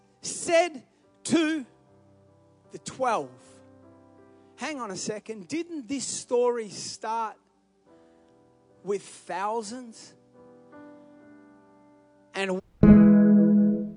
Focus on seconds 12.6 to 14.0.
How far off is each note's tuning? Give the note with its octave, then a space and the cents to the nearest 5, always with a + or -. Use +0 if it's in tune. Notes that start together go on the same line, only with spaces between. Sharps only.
E3 +0 G#3 +0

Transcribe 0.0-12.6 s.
said to the 12 hang on a second didn't this story start with thousands. And